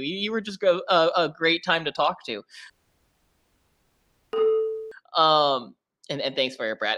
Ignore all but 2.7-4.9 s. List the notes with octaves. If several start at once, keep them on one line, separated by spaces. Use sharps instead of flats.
A4